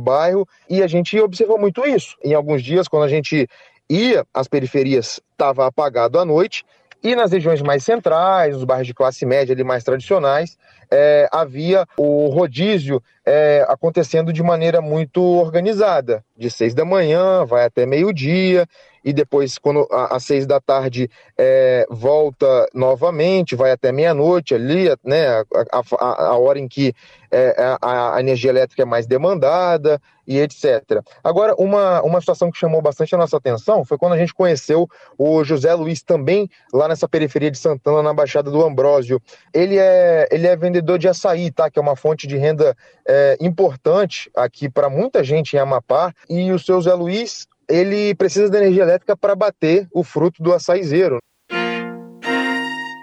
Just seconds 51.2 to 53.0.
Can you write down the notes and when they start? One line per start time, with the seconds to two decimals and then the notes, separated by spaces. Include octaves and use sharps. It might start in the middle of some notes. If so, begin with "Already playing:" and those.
51.51 F3 A#3 F4
52.22 D#3 C4 F4 A#5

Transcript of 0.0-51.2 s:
bairro, e a gente observou muito isso. Em alguns dias, quando a gente ia às periferias, estava apagado à noite, e nas regiões mais centrais, os bairros de classe média ali mais tradicionais, é, havia o rodízio é, acontecendo de maneira muito organizada, de seis da manhã, vai até meio-dia, e depois, quando às seis da tarde, é, volta novamente, vai até meia-noite ali, né, a, a, a, hora em que é, a, a, energia elétrica é mais demandada e etc. Agora, uma, uma situação que chamou bastante a nossa atenção foi quando a gente conheceu o José Luiz também, lá nessa periferia de Santana, na Baixada do Ambrósio. Ele é, ele é vendedor de açaí, tá? Que é uma fonte de renda é, importante aqui para muita gente em Amapá. E o seu José Luiz ele precisa da energia elétrica para bater o fruto do açaizeiro,